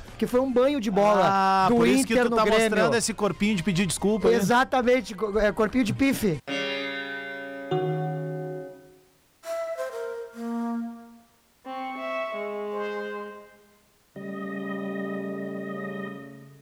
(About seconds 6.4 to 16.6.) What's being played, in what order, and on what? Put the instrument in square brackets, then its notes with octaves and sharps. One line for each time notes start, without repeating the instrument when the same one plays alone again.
[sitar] C#3 G3
[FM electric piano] D#3 F#4
[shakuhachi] E5
C5
A#4
A#3
[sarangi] C4 [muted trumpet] C#6
[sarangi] E5
G#3
[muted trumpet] C5
[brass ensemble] C#3 A3 [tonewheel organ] G3 D#5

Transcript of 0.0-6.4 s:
Que foi um banho de bola ah, do por Inter isso que tu no tá Grêmio. mostrando esse corpinho de pedir desculpa. né? Exatamente, é, corpinho de pife.